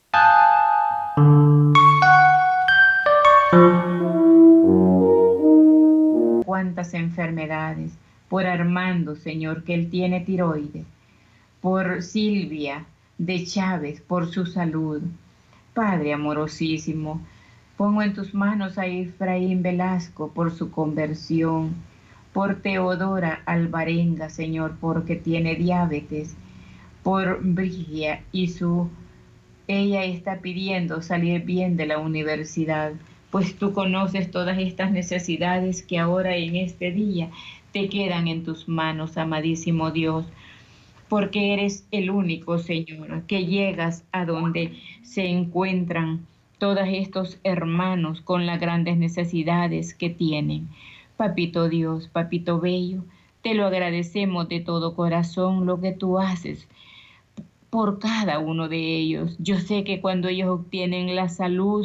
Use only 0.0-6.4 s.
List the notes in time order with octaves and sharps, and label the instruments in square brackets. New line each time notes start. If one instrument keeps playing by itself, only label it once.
[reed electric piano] F5 G#5 A5 D#6 F#6 G6
[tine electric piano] D3
C#6
F#5
G6
D5
C#6
F3
[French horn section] E4
F#2
A#4
D#4
A#2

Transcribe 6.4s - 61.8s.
cuántas enfermedades. Por Armando, Señor, que él tiene tiroides. Por Silvia de Chávez, por su salud. Padre amorosísimo, pongo en tus manos a Efraín Velasco por su conversión. Por Teodora Alvarenga, Señor, porque tiene diabetes. Por Brigia y su ella está pidiendo salir bien de la universidad, pues tú conoces todas estas necesidades que ahora en este día te quedan en tus manos, amadísimo Dios, porque eres el único, Señor, que llegas a donde se encuentran todos estos hermanos con las grandes necesidades que tienen. Papito Dios, Papito Bello, te lo agradecemos de todo corazón lo que tú haces por cada uno de ellos. Yo sé que cuando ellos obtienen la salud,